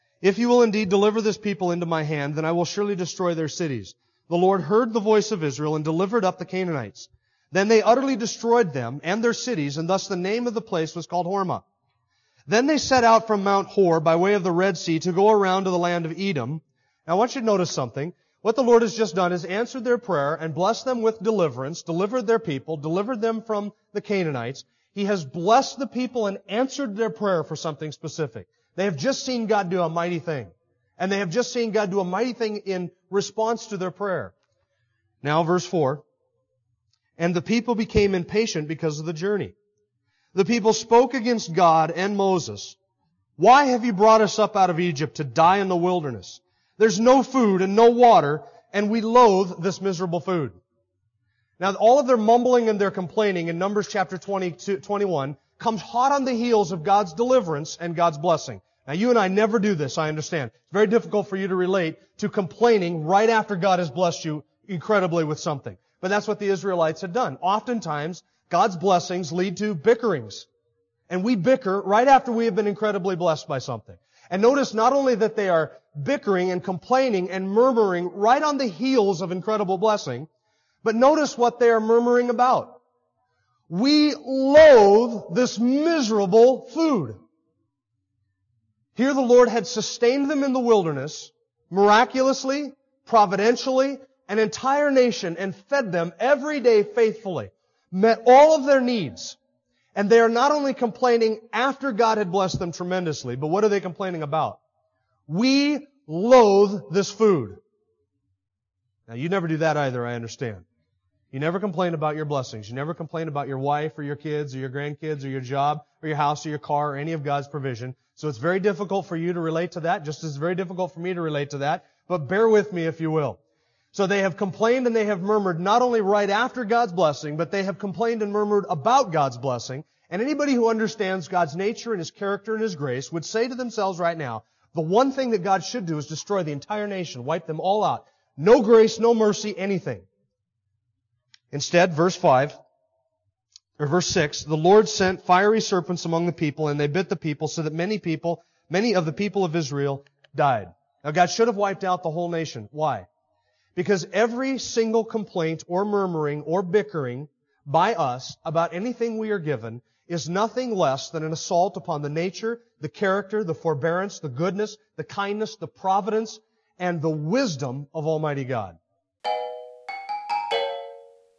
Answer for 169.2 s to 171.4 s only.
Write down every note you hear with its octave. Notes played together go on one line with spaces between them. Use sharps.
B4 D#5 F#5 G#5
G5
G#5
G#5 A#5
A#4 C#5 F5 G5 A5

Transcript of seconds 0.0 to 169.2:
If you will indeed deliver this people into my hand, then I will surely destroy their cities. The Lord heard the voice of Israel and delivered up the Canaanites. Then they utterly destroyed them and their cities, and thus the name of the place was called Hormah. Then they set out from Mount Hor by way of the Red Sea to go around to the land of Edom. Now I want you to notice something. What the Lord has just done is answered their prayer and blessed them with deliverance, delivered their people, delivered them from the Canaanites. He has blessed the people and answered their prayer for something specific. They have just seen God do a mighty thing. And they have just seen God do a mighty thing in response to their prayer. Now verse 4. And the people became impatient because of the journey. The people spoke against God and Moses. Why have you brought us up out of Egypt to die in the wilderness? There's no food and no water, and we loathe this miserable food. Now, all of their mumbling and their complaining in Numbers chapter 20, 21 comes hot on the heels of God's deliverance and God's blessing. Now, you and I never do this, I understand. It's very difficult for you to relate to complaining right after God has blessed you incredibly with something. But that's what the Israelites had done. Oftentimes, God's blessings lead to bickerings. And we bicker right after we have been incredibly blessed by something. And notice not only that they are bickering and complaining and murmuring right on the heels of incredible blessing, but notice what they are murmuring about. We loathe this miserable food. Here the Lord had sustained them in the wilderness, miraculously, providentially, an entire nation and fed them every day faithfully, met all of their needs, and they are not only complaining after God had blessed them tremendously, but what are they complaining about? We loathe this food. Now you never do that either, I understand. You never complain about your blessings. You never complain about your wife or your kids or your grandkids or your job or your house or your car or any of God's provision. So it's very difficult for you to relate to that, just as it's very difficult for me to relate to that. But bear with me if you will. So they have complained and they have murmured not only right after God's blessing, but they have complained and murmured about God's blessing. And anybody who understands God's nature and His character and His grace would say to themselves right now, the one thing that God should do is destroy the entire nation, wipe them all out. No grace, no mercy, anything. Instead, verse 5, or verse 6, the Lord sent fiery serpents among the people and they bit the people so that many people, many of the people of Israel died. Now God should have wiped out the whole nation. Why? Because every single complaint or murmuring or bickering by us about anything we are given is nothing less than an assault upon the nature, the character, the forbearance, the goodness, the kindness, the providence, and the wisdom of Almighty God.